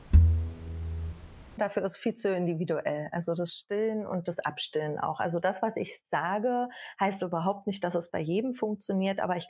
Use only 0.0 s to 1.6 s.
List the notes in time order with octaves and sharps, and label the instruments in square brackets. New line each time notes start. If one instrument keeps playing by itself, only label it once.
[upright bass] E2